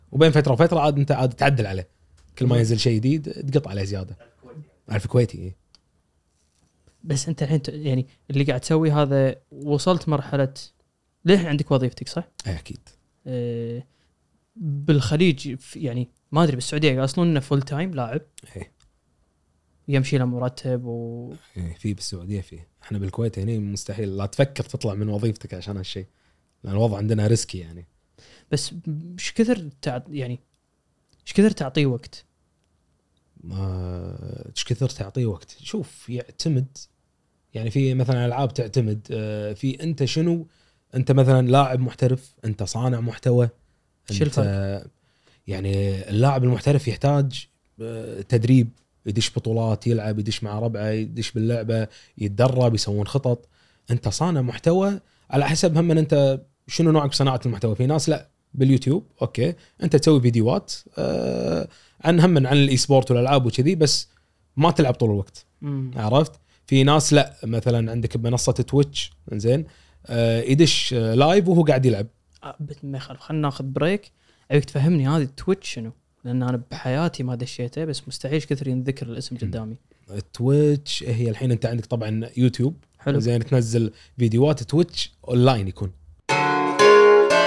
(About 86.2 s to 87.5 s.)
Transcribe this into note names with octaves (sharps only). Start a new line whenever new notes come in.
D3 F#3 A#3
G#3 C#4 F4 A#4
F3 A3 D4